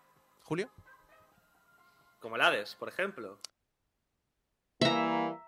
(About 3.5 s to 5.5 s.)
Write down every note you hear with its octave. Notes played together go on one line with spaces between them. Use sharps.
E3 G3 A#3 E5 A#5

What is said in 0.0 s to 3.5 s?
Julio? Como el Hades, por ejemplo.